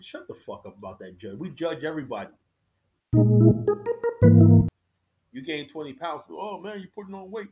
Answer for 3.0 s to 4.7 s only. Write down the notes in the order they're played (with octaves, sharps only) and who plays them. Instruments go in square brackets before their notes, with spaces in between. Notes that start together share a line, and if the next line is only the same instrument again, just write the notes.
[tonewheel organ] A#2 D#4
G#3
E4
G#4
A#4
A#4
G#2 E3 A#3 B4
E4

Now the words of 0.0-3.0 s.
Shut the fuck up about that judge. We judge everybody.